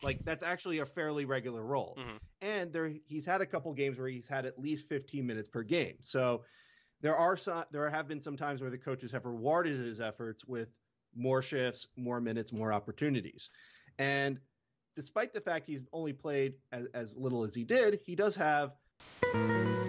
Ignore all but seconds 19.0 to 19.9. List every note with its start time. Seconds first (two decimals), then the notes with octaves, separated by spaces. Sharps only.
19.23 B4
19.34 A2 A#4
19.49 A#4
19.55 F#3
19.66 B4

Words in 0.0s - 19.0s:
Like that's actually a fairly regular role. Mm-hmm. And there, he's had a couple games where he's had at least 15 minutes per game. So there are some, there have been some times where the coaches have rewarded his efforts with more shifts, more minutes, more opportunities. And despite the fact he's only played as, as little as he did, he does have